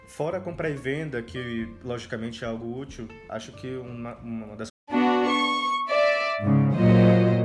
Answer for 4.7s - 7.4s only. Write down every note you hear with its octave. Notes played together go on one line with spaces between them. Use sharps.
B3 D4 F#4
C#6
D5 E5
G#2 C#3
A#2 F#3 F4 C5 D#5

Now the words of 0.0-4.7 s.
Fora a compra e venda, que logicamente é algo útil, acho que uma, uma das